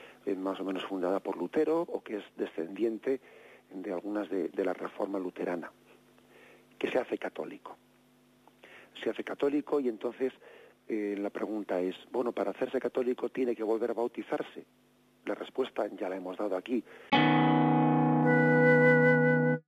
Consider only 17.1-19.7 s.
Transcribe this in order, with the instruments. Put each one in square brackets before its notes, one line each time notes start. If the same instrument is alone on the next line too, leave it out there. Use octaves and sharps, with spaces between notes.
[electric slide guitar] D#3 B3 C#4
[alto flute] B4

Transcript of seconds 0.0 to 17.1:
eh, más o menos fundada por Lutero o que es descendiente de algunas de, de la reforma luterana, que se hace católico. Se hace católico y entonces eh, la pregunta es, bueno, para hacerse católico tiene que volver a bautizarse. La respuesta ya la hemos dado aquí.